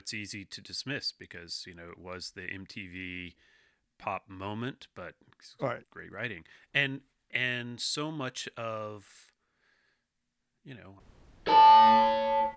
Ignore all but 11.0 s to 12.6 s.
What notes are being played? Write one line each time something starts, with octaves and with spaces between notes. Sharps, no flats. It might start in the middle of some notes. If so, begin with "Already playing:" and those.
C#5 A5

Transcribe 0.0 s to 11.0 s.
it's easy to dismiss because you know it was the MTV pop moment, but Right. great writing and and so much of you know